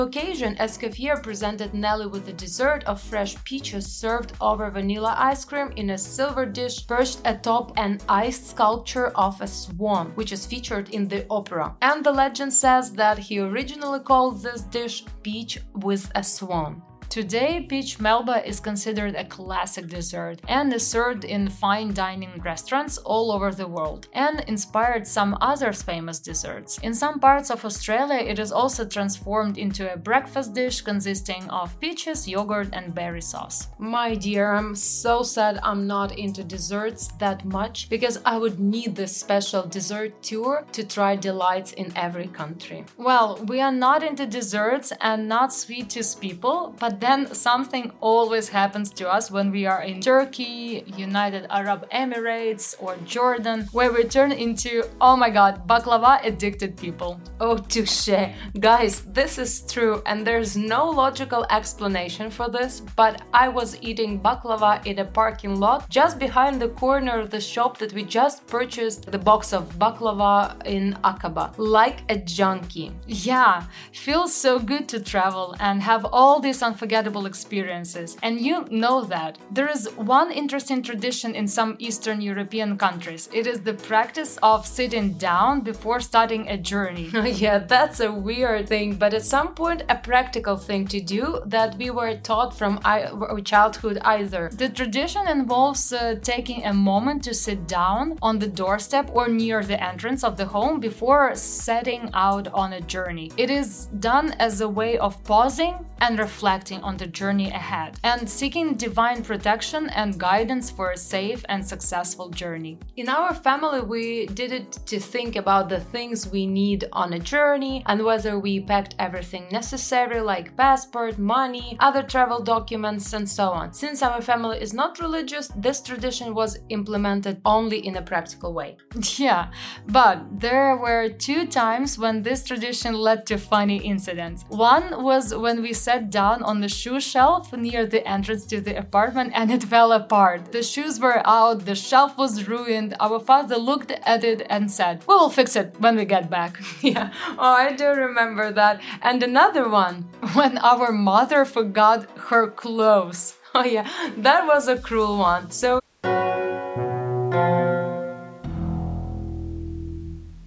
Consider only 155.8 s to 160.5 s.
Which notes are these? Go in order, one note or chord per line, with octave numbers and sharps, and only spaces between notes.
C#4 F#4 B4
B2
F3 F4
E1 E3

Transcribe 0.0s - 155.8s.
occasion, Escoffier presented Nellie with a dessert of fresh peaches served over vanilla ice cream in a silver dish perched atop an ice sculpture of a swan, which is featured in the opera. And the legend says that he originally traditionally call this dish peach with a swan. Today, peach melba is considered a classic dessert and is served in fine dining restaurants all over the world and inspired some other famous desserts. In some parts of Australia, it is also transformed into a breakfast dish consisting of peaches, yogurt, and berry sauce. My dear, I'm so sad I'm not into desserts that much because I would need this special dessert tour to try delights in every country. Well, we are not into desserts and not sweet tooth people, but then something always happens to us when we are in Turkey, United Arab Emirates, or Jordan, where we turn into, oh my god, baklava addicted people. Oh, touche. Guys, this is true, and there's no logical explanation for this, but I was eating baklava in a parking lot just behind the corner of the shop that we just purchased the box of baklava in Aqaba, like a junkie. Yeah, feels so good to travel and have all these unforgettable unforgettable experiences. And you know that. There is one interesting tradition in some Eastern European countries. It is the practice of sitting down before starting a journey. yeah, that's a weird thing, but at some point, a practical thing to do that we were taught from our childhood either. The tradition involves uh, taking a moment to sit down on the doorstep or near the entrance of the home before setting out on a journey. It is done as a way of pausing and reflecting on the journey ahead and seeking divine protection and guidance for a safe and successful journey. In our family, we did it to think about the things we need on a journey and whether we packed everything necessary, like passport, money, other travel documents, and so on. Since our family is not religious, this tradition was implemented only in a practical way. Yeah, but there were two times when this tradition led to funny incidents. One was when we sat down on the shoe shelf near the entrance to the apartment and it fell apart. The shoes were out, the shelf was ruined. Our father looked at it and said, We will fix it when we get back. yeah, oh, I do remember that. And another one. When our mother forgot her clothes. Oh yeah, that was a cruel one. So